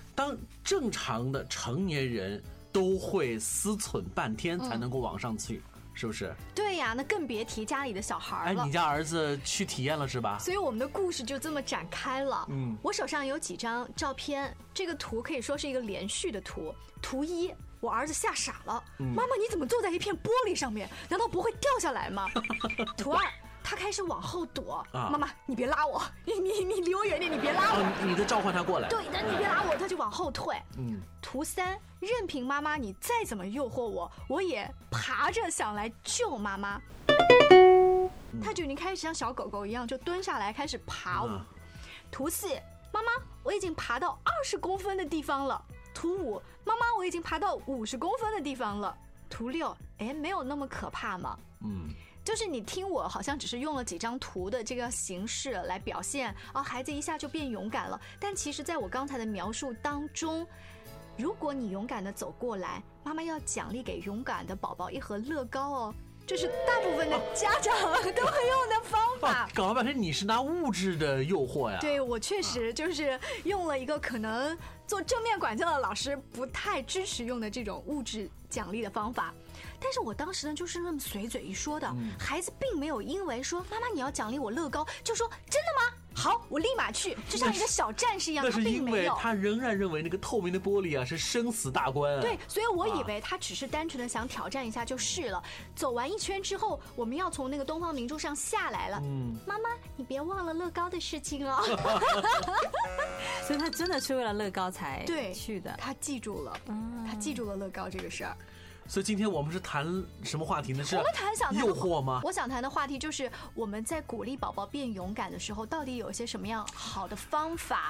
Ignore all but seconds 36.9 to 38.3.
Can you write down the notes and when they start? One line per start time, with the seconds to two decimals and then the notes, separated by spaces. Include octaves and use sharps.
37.09 D5
37.19 F5
37.30 B4
37.40 D5
37.51 F#4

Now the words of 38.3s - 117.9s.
他就已经开始像小狗狗一样，就蹲下来开始爬。图四，妈妈我已经爬到二十公分的地方了。图五，妈妈我已经爬到五十公分的地方了。图六，哎，没有那么可怕嘛？嗯，就是你听我好像只是用了几张图的这个形式来表现，哦，孩子一下就变勇敢了。但其实在我刚才的描述当中。如果你勇敢的走过来，妈妈要奖励给勇敢的宝宝一盒乐高哦，这是大部分的家长都会用的方法。搞了半天你是拿物质的诱惑呀？对我确实就是用了一个可能做正面管教的老师不太支持用的这种物质奖励的方法。但是我当时呢，就是那么随嘴一说的，孩子并没有因为说妈妈你要奖励我乐高，就说真的吗？好，我立马去，就像一个小战士一样。那是因为他仍然认为那个透明的玻璃啊是生死大关。对，所以我以为他只是单纯的想挑战一下就是了。走完一圈之后，我们要从那个东方明珠上下来了。嗯，妈妈，你别忘了乐高的事情哦。所以他真的是为了乐高才对去的，他记住了，他记住了乐高这个事儿。所以今天我们是谈什么话题呢？是我们谈想诱惑吗？我想谈的话题就是我们在鼓励宝宝变勇敢的时候，到底有一些什么样好的方法？